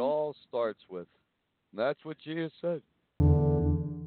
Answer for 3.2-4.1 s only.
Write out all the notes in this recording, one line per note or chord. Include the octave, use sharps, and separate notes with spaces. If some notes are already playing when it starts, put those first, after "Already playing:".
Already playing: E2 D3